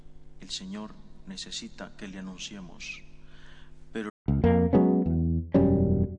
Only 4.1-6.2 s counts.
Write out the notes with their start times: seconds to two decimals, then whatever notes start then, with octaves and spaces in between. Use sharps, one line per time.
4.28 C#2
4.44 F2 A#3
4.73 F#3 G#3 B3 C#4
5.06 E2
5.54 E1 F#2 G3 C#4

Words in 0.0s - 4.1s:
El Señor necesita que le anunciemos. Pero